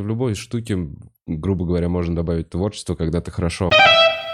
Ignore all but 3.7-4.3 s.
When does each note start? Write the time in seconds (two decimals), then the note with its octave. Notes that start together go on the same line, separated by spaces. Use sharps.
3.72 D#5
3.79 G5
3.87 E5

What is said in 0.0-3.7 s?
в любой штуке, грубо говоря, можно добавить творчество, когда ты хорошо